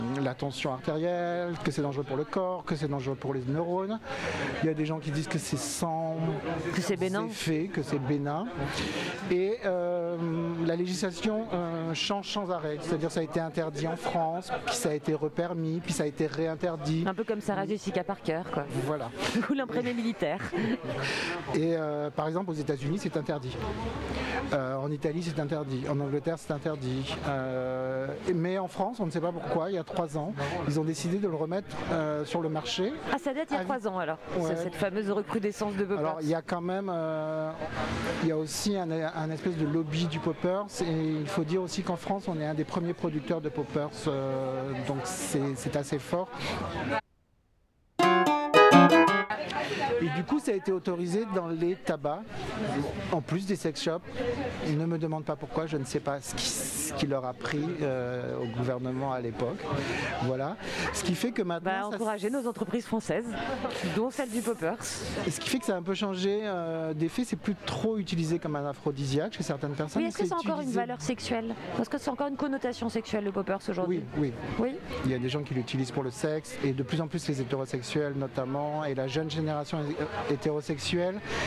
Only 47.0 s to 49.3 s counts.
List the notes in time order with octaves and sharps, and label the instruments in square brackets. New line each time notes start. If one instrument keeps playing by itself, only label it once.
[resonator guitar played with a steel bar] F#3 F4
D4
G#4 B4 D#5
F3 C#4 D4
G#2 E4 B4
G3 G#3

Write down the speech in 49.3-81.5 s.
Et du coup, ça a été autorisé dans les tabacs, en plus des sex shops. Ne me demande pas pourquoi, je ne sais pas ce qui, ce qui leur a pris euh, au gouvernement à l'époque. Voilà. Ce qui fait que maintenant. ça- encourager nos entreprises françaises, dont celle du poppers. et ce qui fait que ça a un peu changé euh, d'effet, c'est plus trop utilisé comme un aphrodisiaque chez certaines personnes. Oui, est-ce que c'est encore une valeur sexuelle? Est-ce que c'est encore une connotation sexuelle le poppers aujourd'hui Oui, Oui. Il y a des gens qui l'utilisent pour le sexe et de plus en plus les hétérosexuels notamment et la jeune génération hé- hétérosexuelle